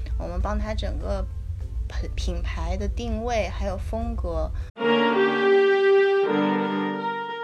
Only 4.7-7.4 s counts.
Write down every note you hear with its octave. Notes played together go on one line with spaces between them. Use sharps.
D3 A#3 C#4 A#4
G4
D3 G3 B3 D4 A#4
A#4
A#4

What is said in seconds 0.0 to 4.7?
我们帮他整个品品牌的定位还有风格。